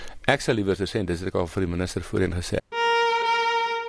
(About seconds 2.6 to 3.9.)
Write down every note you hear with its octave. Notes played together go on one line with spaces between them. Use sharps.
A#4
A#4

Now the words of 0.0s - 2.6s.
Ek sal liewer sê dis ek al vir die minister voorheen gesê.